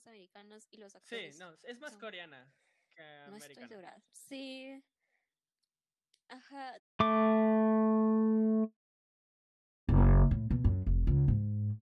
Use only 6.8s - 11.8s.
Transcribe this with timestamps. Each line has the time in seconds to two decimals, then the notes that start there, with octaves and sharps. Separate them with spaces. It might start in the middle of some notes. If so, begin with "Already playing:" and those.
7.00 A3 D6
9.89 F#1
10.31 A2
10.51 B2
10.64 F#2
10.86 F1
11.07 C#2
11.28 G#2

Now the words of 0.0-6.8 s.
americanos y los actores. Sí, no, es más son- coreana que No estoy americana. segura. Sí. Ajá,